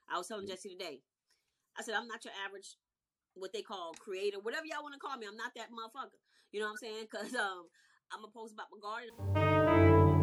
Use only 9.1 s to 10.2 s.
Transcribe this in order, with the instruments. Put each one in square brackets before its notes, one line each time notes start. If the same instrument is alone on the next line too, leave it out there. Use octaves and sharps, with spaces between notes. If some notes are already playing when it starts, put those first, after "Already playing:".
Already playing: [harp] A#3
G2
[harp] D3 [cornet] D#4
[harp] G1
[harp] F#2 [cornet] E4
[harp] G1
D3